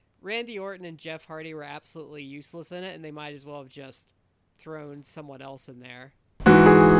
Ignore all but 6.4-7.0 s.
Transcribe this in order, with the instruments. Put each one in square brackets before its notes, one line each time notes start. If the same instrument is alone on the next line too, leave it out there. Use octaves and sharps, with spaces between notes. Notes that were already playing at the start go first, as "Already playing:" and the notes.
[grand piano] G#2 E3 F#4
G#4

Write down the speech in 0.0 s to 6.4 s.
Randy Orton and Jeff Hardy were absolutely useless in it, and they might as well have just thrown someone else in there.